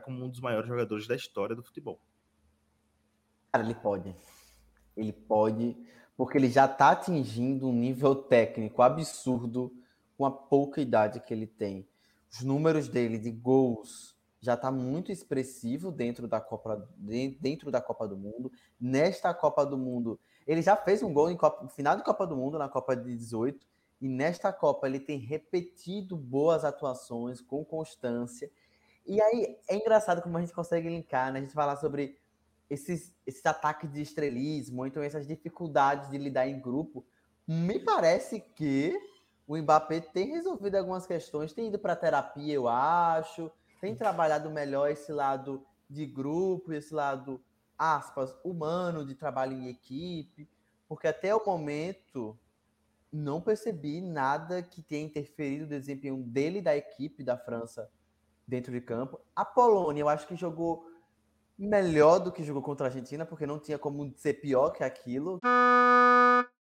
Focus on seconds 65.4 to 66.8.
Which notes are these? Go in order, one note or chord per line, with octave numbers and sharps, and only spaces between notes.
B3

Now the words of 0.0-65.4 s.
como um dos maiores jogadores da história do futebol. Cara, ele pode. Ele pode, porque ele já está atingindo um nível técnico absurdo com a pouca idade que ele tem. Os números dele de gols, já está muito expressivo dentro da Copa dentro da Copa do Mundo. Nesta Copa do Mundo, ele já fez um gol em Copa, no final de Copa do Mundo na Copa de 18 e nesta Copa ele tem repetido boas atuações com constância. E aí é engraçado como a gente consegue linkar, né? A gente falar sobre esses, esses ataques de estrelismo, então essas dificuldades de lidar em grupo. Me parece que o Mbappé tem resolvido algumas questões, tem ido para terapia, eu acho, tem trabalhado melhor esse lado de grupo, esse lado, aspas, humano, de trabalho em equipe, porque até o momento não percebi nada que tenha interferido no desempenho dele e da equipe da França dentro de campo. A Polônia, eu acho que jogou melhor do que jogou contra a Argentina, porque não tinha como ser pior que aquilo.